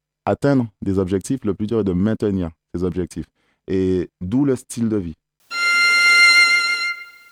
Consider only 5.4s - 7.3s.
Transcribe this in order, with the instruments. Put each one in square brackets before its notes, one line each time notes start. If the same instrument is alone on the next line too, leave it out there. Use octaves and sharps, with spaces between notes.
[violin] F6 C7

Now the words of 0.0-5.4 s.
atteindre des objectifs, le plus dur est de maintenir ces objectifs. Et d'où le style de vie.